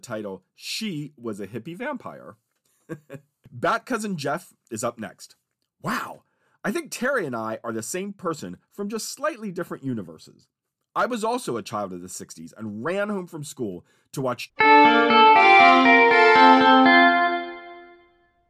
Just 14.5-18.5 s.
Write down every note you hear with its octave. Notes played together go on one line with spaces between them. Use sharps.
D4 A4 D5
A#3
A4
F4 G4 F5
C4
A#4
F4 A4 A5
C4
C4
F4